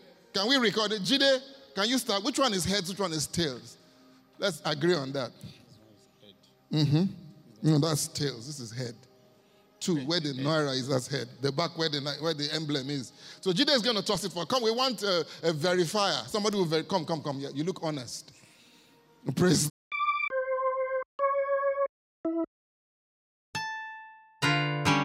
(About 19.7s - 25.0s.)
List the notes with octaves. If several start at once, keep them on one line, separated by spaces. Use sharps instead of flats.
D6
C5
C#5
E4
A5
D3 F4 B4 A#5
D3 G3 C#4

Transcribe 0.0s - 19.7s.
Can we record it? Jide, can you start? Which one is heads? Which one is tails? Let's agree on that. Mm-hmm. No, that's tails. This is head. Two, where the naira is, that's head. The back where the where the emblem is. So Jide is going to toss it for. Come, we want a, a verifier. Somebody will ver- come, come, come. Yeah, you look honest. Praise